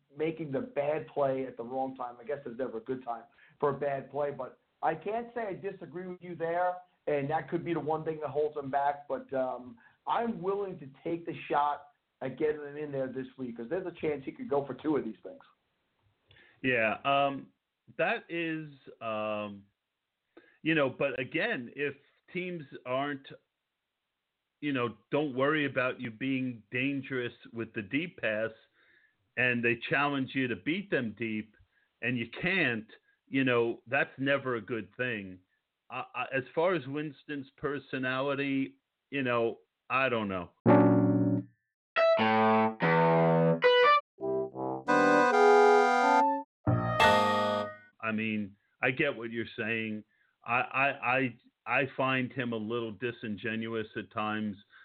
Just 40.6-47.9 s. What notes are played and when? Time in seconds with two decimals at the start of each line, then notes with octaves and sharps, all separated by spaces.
40.66 A#2 F#3 C#4 D4
41.97 E5
42.19 A2
42.83 E2
43.64 B4
43.84 D5
44.21 C2 E4 G4
44.55 C2
44.88 D#2 G3 B3 D4 B4 C5
45.33 B3 G#4 F5 G5
46.02 C#4 C#5 A5
46.67 A#1 D#5
47.00 G#2 A#3 A5 F#6 A#6 C7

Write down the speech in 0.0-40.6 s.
making the bad play at the wrong time. I guess there's never a good time for a bad play, but I can't say I disagree with you there, and that could be the one thing that holds him back. But um, I'm willing to take the shot at getting him in there this week because there's a chance he could go for two of these things. Yeah, um, that is, um, you know, but again, if teams aren't, you know, don't worry about you being dangerous with the deep pass and they challenge you to beat them deep and you can't, you know, that's never a good thing. I, I, as far as Winston's personality, you know, I don't know.